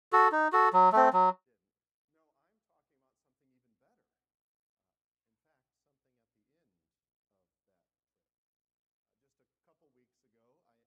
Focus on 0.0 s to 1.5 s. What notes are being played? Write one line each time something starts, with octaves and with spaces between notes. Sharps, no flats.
F#4 A4
D#4
F#4 A4
F#3
A3 C4
F#3